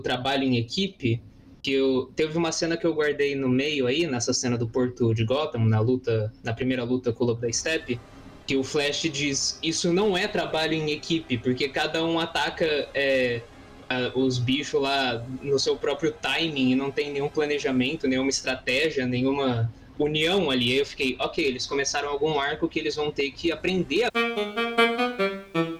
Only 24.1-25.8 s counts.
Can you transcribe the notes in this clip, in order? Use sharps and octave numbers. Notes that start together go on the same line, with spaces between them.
A#3
G#3
A#3
A#3
B3
G3
E3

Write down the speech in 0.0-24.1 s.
trabalho em equipe. Que eu, teve uma cena que eu guardei no meio aí, nessa cena do Porto de Gotham, na luta, na primeira luta com o Lobo da Steppe, que o Flash diz, isso não é trabalho em equipe, porque cada um ataca é, os bichos lá no seu próprio timing e não tem nenhum planejamento, nenhuma estratégia, nenhuma união ali. Aí eu fiquei, ok, eles começaram algum arco que eles vão ter que aprender a